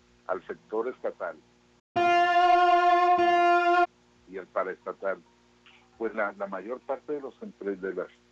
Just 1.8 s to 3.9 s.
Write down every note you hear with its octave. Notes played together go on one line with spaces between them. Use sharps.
F4
F4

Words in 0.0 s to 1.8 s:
al sector estatal